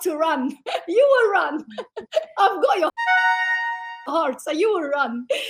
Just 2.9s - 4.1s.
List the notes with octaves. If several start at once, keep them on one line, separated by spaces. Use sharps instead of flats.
A#5
F#5
A#5